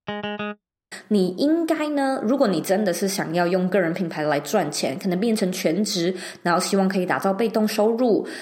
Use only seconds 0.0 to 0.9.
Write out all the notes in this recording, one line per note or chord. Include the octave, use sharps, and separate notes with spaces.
G#3
G#3
G#3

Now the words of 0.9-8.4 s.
你应该呢，如果你真的是想要用个人品牌来赚钱，可能变成全职，然后希望可以打造被动收入，